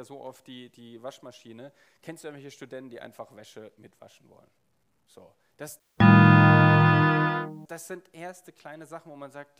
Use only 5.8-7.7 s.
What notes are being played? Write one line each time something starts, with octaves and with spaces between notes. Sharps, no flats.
A2 D#3 G3 B3 F4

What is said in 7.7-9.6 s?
das sind erste kleine Sachen, wo man sagt,